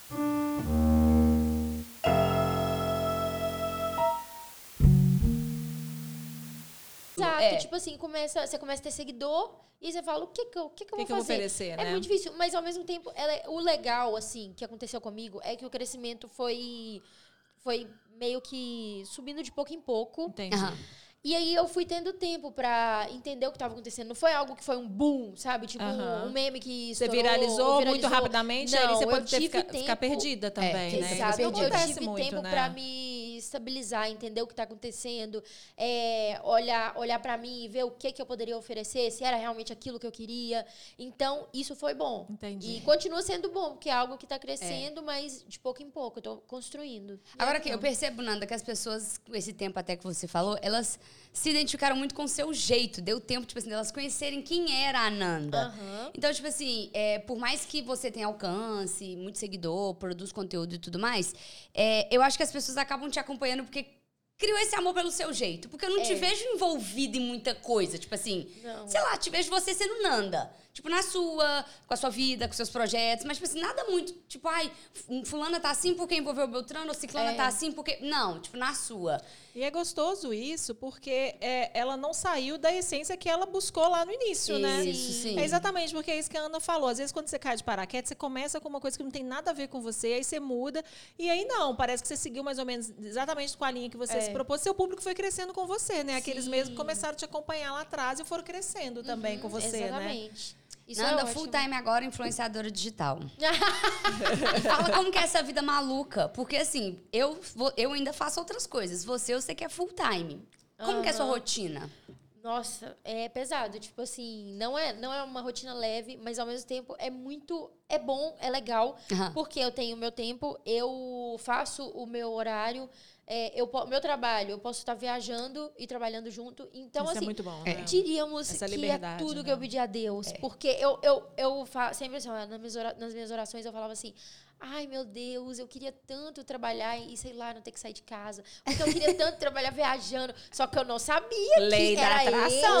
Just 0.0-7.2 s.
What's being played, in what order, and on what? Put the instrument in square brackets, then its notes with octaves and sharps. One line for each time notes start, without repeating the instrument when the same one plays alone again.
[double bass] D4
D#2
[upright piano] F1 F5 F7 [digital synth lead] E5
[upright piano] A#5
[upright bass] C#3 F#3
D#3 A#3